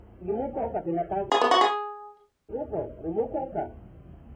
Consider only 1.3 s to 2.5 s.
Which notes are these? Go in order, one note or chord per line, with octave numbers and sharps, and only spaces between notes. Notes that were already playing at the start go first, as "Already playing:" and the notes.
G#4
B3
F#4
G#4